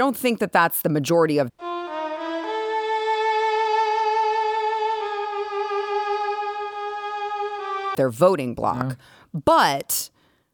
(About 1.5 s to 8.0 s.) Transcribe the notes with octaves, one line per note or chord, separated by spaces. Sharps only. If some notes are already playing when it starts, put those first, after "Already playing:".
F4
D#4
E4
A4
G#4
G#4
G4